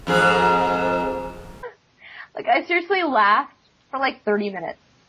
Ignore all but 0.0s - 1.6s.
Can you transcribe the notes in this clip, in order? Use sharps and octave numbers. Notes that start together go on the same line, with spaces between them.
F2 G#2 G#4